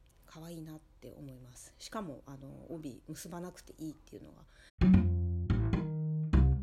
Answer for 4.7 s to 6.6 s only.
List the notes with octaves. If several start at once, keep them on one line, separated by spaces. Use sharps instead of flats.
F#3
F2
A1
D#3
C2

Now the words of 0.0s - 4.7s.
可愛いなって思います。しかもあの帯結ばなくていいっていうのが